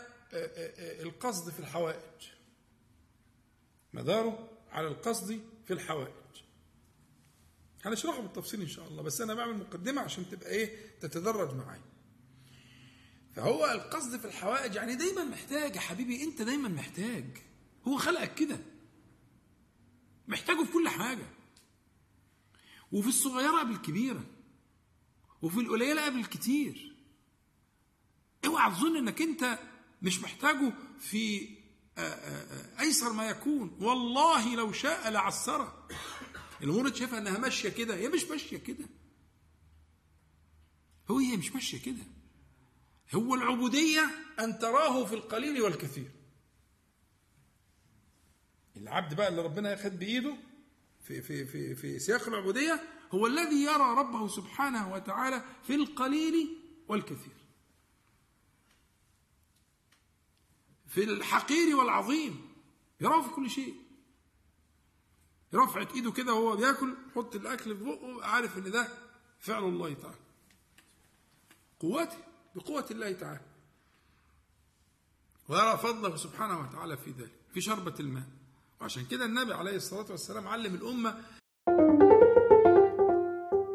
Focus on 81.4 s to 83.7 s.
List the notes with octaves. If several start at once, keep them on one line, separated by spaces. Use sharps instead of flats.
F4
D#4
D4
G4
A4
A#4
A#4
A4
F4
G4
G4
F4
G4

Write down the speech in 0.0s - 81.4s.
آه، آه، آه، القصد في الحوائج. مداره على القصد في الحوائج. هنشرحه بالتفصيل إن شاء الله بس أنا بعمل مقدمة عشان تبقى إيه تتدرج معايا. فهو القصد في الحوائج يعني دايما محتاج يا حبيبي أنت دايما محتاج. هو خلقك كده. محتاجه في كل حاجة. وفي الصغيرة قبل الكبيرة. وفي القليلة قبل الكتير. اوعى تظن إنك أنت مش محتاجه في آه، آه، آه، أيسر ما يكون. والله لو شاء لعسره. الأمور شايفها إنها ماشية كده. هي مش ماشية كده. هو هي مش ماشية كده. هو العبودية أن تراه في القليل والكثير. العبد بقى اللي ربنا ياخذ بإيده في في في في سياق العبودية هو الذي يرى ربه سبحانه وتعالى في القليل والكثير. في الحقير والعظيم. يراه في كل شيء. رفعت إيده كده وهو بياكل حط الأكل في بقه عارف إن ده فعل الله تعالى. قوته. بقوة الله تعالى. ويرى فضله سبحانه وتعالى في ذلك في شربة الماء. وعشان كده النبي عليه الصلاة والسلام علم الأمة